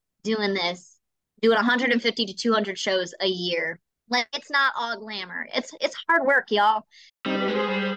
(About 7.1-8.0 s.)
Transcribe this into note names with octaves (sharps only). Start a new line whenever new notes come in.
G3 C4 D#4
C5
G4 B4
G#3
G#4 C5
G3